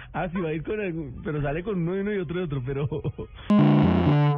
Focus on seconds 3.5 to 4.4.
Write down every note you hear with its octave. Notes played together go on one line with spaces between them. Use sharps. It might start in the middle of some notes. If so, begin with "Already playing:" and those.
Already playing: G#3
D3
F2
D3